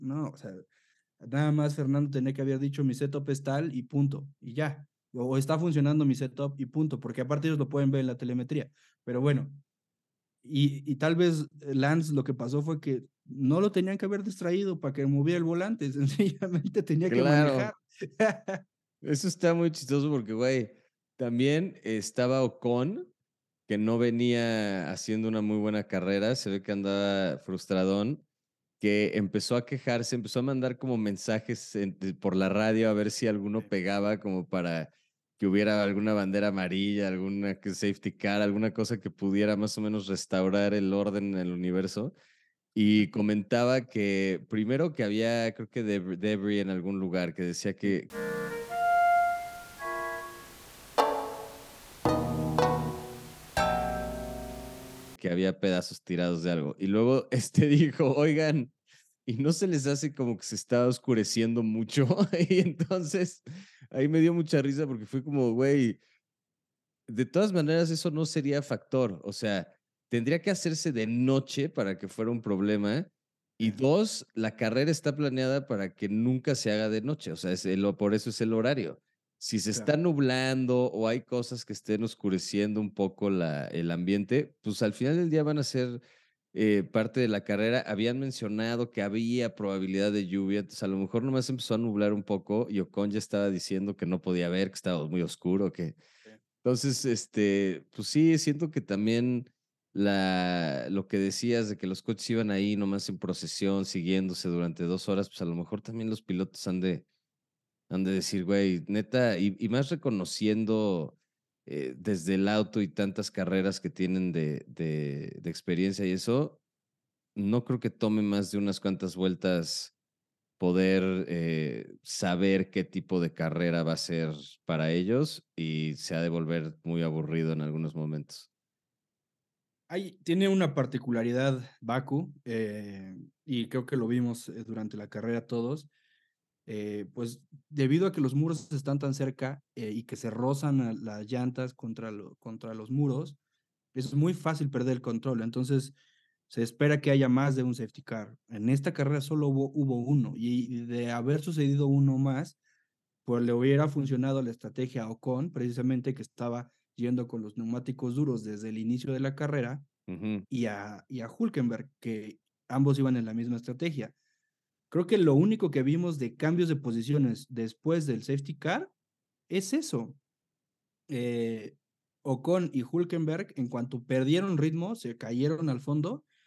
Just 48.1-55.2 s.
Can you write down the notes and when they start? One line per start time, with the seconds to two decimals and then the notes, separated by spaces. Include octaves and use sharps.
48.11 D3 F3 G#3 A#3 D4 A#4
48.49 A#4
48.69 F5
49.80 F4 A#4 E5 G#5 B5 C#6
50.98 A3 C#4 D5
52.05 D#2 B2 D#3 B3 D#5
52.58 F#4 B4
53.57 A#1 C3 F#3 A3 A4 D#5 G5 E6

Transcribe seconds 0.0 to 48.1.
No, o sea, nada más Fernando tenía que haber dicho mi setup es tal y punto, y ya. O está funcionando mi setup y punto, porque aparte ellos lo pueden ver en la telemetría. Pero bueno, y, y tal vez Lance lo que pasó fue que no lo tenían que haber distraído para que moviera el volante, sencillamente tenía que manejar. Eso está muy chistoso porque, güey, también estaba Ocon, que no venía haciendo una muy buena carrera, se ve que andaba frustradón, que empezó a quejarse, empezó a mandar como mensajes por la radio a ver si alguno pegaba como para que hubiera alguna bandera amarilla, alguna safety car, alguna cosa que pudiera más o menos restaurar el orden en el universo. Y comentaba que primero que había, creo que debris en algún lugar, que decía que,